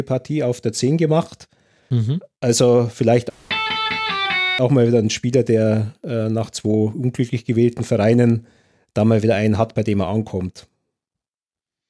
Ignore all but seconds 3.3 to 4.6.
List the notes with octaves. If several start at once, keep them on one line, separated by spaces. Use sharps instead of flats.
A4
A4
A4
G4
F#4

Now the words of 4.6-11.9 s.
auch mal wieder ein Spieler, der äh, nach zwei unglücklich gewählten Vereinen da mal wieder einen hat, bei dem er ankommt.